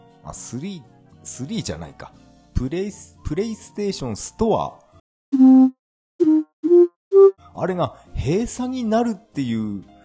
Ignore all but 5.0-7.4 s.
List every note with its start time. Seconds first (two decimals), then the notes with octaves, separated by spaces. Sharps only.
5.33 C#4
5.38 C4
6.20 F4
6.25 D#4
6.64 D#4
6.69 F4
7.13 G4